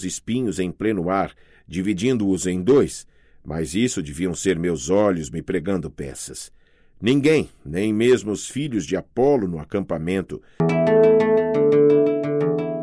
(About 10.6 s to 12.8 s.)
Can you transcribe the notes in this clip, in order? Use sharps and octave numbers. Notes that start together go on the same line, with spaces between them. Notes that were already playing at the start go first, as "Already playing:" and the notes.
Already playing: E2
E4
A3
E4
A3
A3
D3
D3
E4
E4
D3
E2
E4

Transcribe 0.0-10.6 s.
espinhos em pleno ar, dividindo-os em dois, mas isso deviam ser meus olhos me pregando peças. Ninguém, nem mesmo os filhos de Apolo no acampamento,